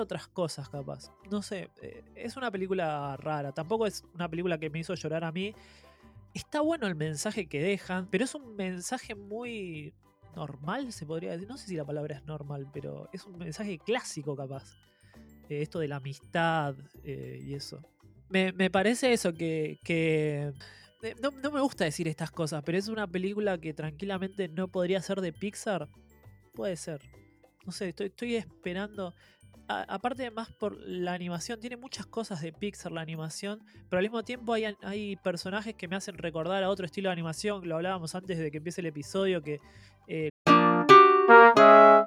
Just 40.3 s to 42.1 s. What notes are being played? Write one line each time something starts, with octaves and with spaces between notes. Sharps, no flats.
F3 A#3 D4
F#4 G4
A#3
G#3 C#4 G#4 E5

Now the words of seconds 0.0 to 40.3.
otras cosas capaz. No sé, eh, es una película rara, tampoco es una película que me hizo llorar a mí. Está bueno el mensaje que dejan, pero es un mensaje muy normal, se podría decir. No sé si la palabra es normal, pero es un mensaje clásico capaz. Eh, esto de la amistad eh, y eso. Me, me parece eso, que... que eh, no, no me gusta decir estas cosas, pero es una película que tranquilamente no podría ser de Pixar. Puede ser. No sé, estoy, estoy esperando. A- aparte, más por la animación, tiene muchas cosas de Pixar la animación, pero al mismo tiempo hay, hay personajes que me hacen recordar a otro estilo de animación. Lo hablábamos antes de que empiece el episodio, que eh,